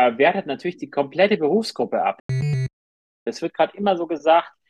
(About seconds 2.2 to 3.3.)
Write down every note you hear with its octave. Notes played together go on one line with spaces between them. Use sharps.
C3
D3
C3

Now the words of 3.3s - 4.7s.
Es wird gerade immer so gesagt,